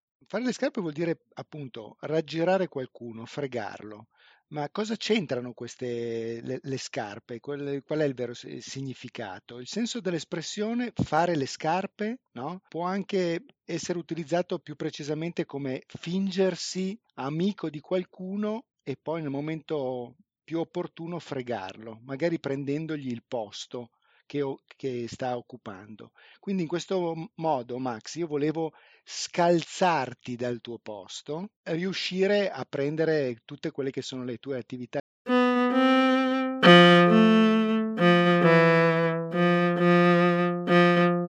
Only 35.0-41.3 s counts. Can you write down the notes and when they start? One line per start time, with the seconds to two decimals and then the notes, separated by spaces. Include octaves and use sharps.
35.28 B3
35.73 C4
36.63 F3
37.08 A3
37.99 F3
38.43 E3
39.33 F3
39.78 F3
40.68 F3